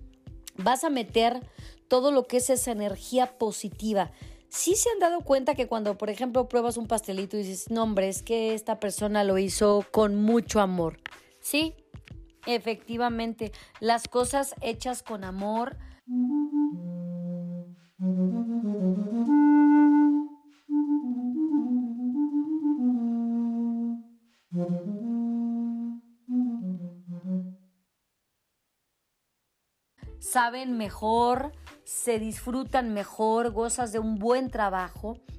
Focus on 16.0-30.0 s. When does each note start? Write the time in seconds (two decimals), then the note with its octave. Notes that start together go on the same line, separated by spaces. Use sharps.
16.08 B3
16.28 D4
16.50 D4
16.71 F3
17.99 F#3
18.15 F#3
18.30 A#3
18.46 A#3
18.62 G#3
18.79 F#3
18.94 G#3
19.11 A#3
19.26 D4
20.69 D4
20.85 D4
21.02 B3
21.12 A#3
21.18 B3
21.34 D#4
21.49 D4
21.58 A#3
21.65 B3
21.81 A#3
21.97 B3
22.13 D4
22.30 D4
22.46 D#4
22.61 D4
22.77 B3
22.92 A#3
24.52 F3
24.68 F3
24.85 G#3
25.00 A#3
26.28 B3
26.44 A#3
26.60 F#3
26.76 F3
27.07 F3
27.24 F#3